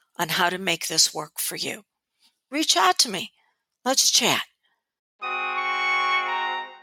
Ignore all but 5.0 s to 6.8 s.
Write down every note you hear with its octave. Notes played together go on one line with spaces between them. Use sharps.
G#3 C4 F#4 D#6
C#6
A#5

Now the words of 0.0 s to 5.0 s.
on how to make this work for you, reach out to me. Let's chat.